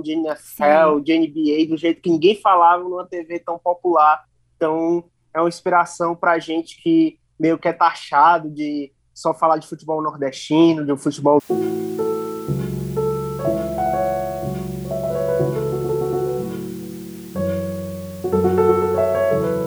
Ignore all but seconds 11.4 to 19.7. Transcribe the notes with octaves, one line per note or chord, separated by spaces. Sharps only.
A2 E3 F#4
A4
C#2 C#3 F#3
A4
C#5
C#2 C#3 E3 E5
F#5
E5
C#5
C#2 C#3 F#3
C#5
E5
E5
B4
C#5
B4
C#2 C#3 E3 F#4
A4
F#4
F#4
A4
F#4
F#4
B4
A2 F#3
F#2 E3 C#5
F#4
F#2 F#3 A4
F#4
A4
F#4
A4
C#5
E5
C#5
E2 C#3 F#3 A4
B4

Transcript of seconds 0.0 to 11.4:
de NFL, Sim. de NBA, do jeito que ninguém falava numa TV tão popular. Então, é uma inspiração para gente que meio que é taxado de só falar de futebol nordestino, de um futebol